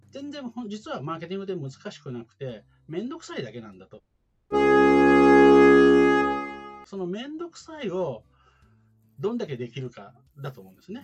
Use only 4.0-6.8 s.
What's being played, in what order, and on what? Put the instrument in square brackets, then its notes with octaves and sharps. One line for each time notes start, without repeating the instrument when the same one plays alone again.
[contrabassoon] C#2 [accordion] G#4